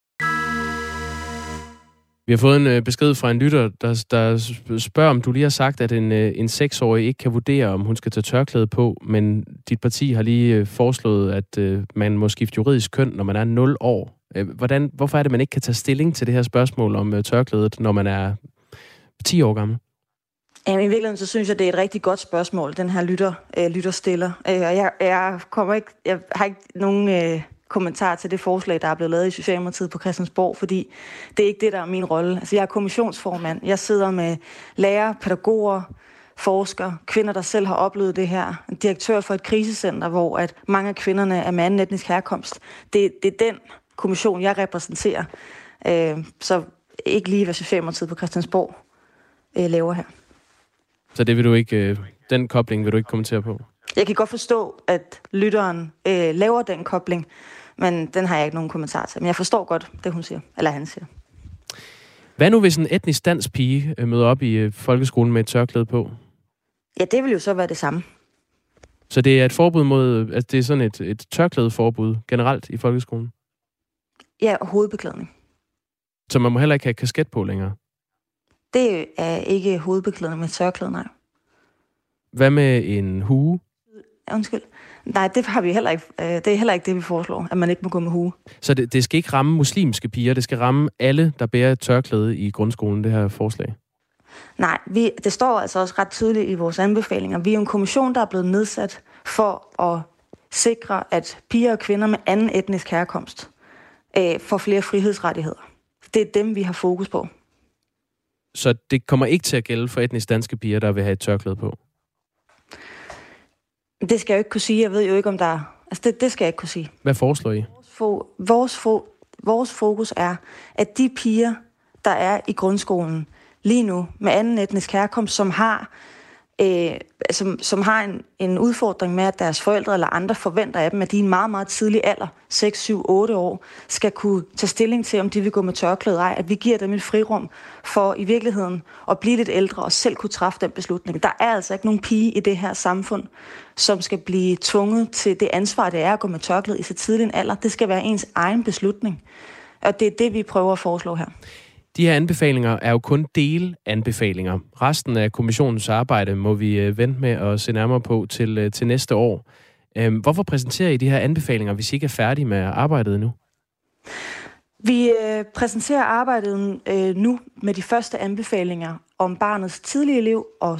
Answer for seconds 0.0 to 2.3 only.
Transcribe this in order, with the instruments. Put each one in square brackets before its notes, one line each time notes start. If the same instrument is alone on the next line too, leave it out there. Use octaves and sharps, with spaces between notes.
[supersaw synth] D#2 A#3 B5 [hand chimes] E6 G#6 B6